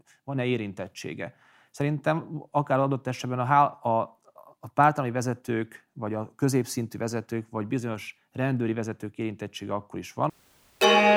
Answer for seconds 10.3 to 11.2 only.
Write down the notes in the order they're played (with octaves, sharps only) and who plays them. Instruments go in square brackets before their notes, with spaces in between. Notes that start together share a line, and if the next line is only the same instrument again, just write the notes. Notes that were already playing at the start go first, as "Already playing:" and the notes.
[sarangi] G#3 [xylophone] G4 A#4 D#5 G#5 C#6